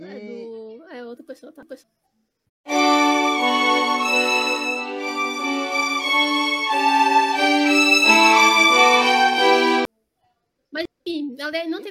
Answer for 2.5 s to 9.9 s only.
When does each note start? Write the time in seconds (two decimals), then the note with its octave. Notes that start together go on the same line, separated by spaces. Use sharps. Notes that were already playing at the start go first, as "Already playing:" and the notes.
2.69 D4 F#4 A4 D6
3.36 B3 D4 F#4 A4 C#6
4.03 B3 D4 F#4 A4 E6
4.69 B3 D4 G4
5.03 D6
5.36 C#4 F#4 A4
5.69 D6
6.02 D4 A4 C#6
6.70 C#4 G4 A5
7.36 D4 G4 G5
7.69 E6
8.02 A3 E4 A4
8.36 D6
8.69 B3 F#4 A4
9.02 G5
9.36 B3 E4 G4 G5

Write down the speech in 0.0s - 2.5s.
É e... É do. É outra pessoa, tá?